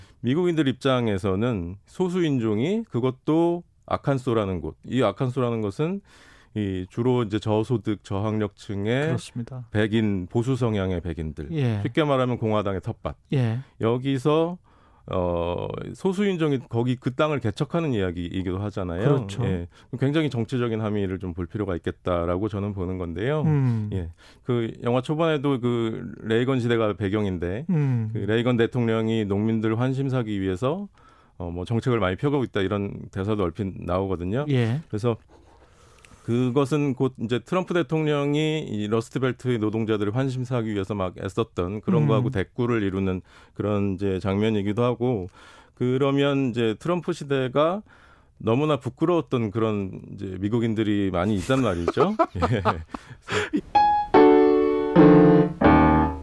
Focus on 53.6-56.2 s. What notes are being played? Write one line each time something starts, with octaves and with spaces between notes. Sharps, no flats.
G#5
D4 F#4 A4
D3 D#3 F3
A1 D#2